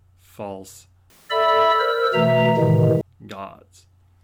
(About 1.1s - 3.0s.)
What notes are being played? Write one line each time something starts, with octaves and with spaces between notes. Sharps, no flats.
A4 D5 E5 B5 E6
A#4 C5 E6
B2 E3 A3 E5 A#5
A2 C3 D#3 E3 G#3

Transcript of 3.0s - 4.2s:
gods.